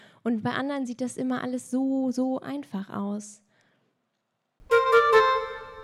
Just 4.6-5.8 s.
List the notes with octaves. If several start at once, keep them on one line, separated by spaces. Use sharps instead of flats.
A#4 C5
C5
A#4 D5
A4 C5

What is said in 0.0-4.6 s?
Und bei anderen sieht das immer alles so, so einfach aus.